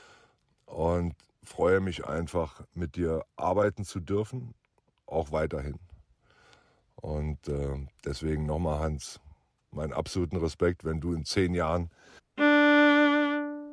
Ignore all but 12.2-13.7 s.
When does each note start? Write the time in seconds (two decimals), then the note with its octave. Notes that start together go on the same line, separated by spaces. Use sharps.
12.39 D4